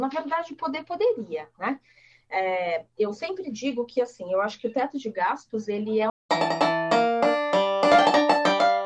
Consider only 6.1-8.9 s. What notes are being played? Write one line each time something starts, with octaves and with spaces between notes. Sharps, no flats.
E3 A#5
A5
A#5
E3 A5
A#3 A#5
D4
G3
D4
F5
G5
A5
D4 A#5
A5
G3 G5
F5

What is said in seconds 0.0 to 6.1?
Na verdade, poder poderia, né? É, eu sempre digo que, assim, eu acho que o teto de gastos, ele é